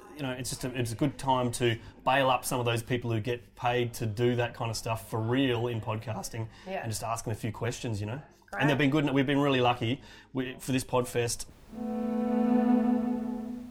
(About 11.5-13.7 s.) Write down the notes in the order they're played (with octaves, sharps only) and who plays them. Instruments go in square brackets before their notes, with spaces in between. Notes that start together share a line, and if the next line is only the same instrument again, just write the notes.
[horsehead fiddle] A3 B3